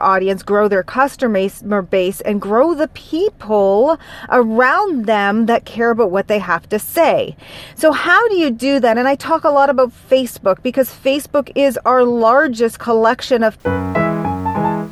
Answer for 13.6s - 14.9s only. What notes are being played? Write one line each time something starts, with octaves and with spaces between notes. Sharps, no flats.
F#2 B4
E3 G#3 E5
F#2 G#5
A5
E3 G#3 G#5
A5